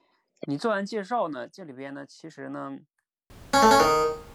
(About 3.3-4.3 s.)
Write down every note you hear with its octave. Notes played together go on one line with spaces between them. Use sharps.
C#4
A3
C#4
D#3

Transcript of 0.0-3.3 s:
你做完介绍呢，这里边呢，其实呢。